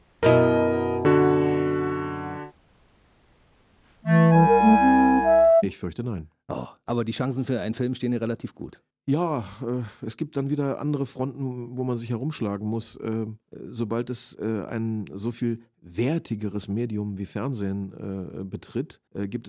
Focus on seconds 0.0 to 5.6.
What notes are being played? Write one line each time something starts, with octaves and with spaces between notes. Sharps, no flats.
F#2 B2 E4 A#4 D#5
D3 F#4
E3 A3
C2 G3 G#5
A#4
A3
C4
E5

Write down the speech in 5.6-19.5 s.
Ich fürchte nein. Oh, aber die Chancen für einen Film stehen ja relativ gut. Ja, äh, es gibt dann wieder andere Fronten, wo man sich herumschlagen muss. Äh, sobald es äh, ein so viel wertigeres Medium wie Fernsehen äh, betritt, äh, gibt